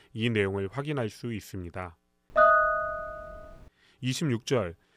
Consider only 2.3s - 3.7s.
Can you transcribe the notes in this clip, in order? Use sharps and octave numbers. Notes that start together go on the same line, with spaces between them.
D#5 E5 D#6 F#6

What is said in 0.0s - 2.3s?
이 내용을 확인할 수 있습니다.